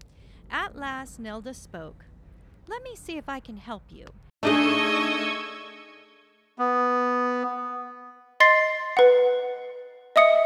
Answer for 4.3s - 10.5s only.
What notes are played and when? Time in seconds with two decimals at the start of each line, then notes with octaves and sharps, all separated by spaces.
4.43 A3 D4 D#4 G#4 D#5 C#6 E6 G#6
6.59 B3
8.40 D#5 C6 A6 C7
8.97 B4 F#5
10.16 D#5 E5 D#6 C#7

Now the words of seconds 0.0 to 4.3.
At last, Nelda spoke. Let me see if I can help you.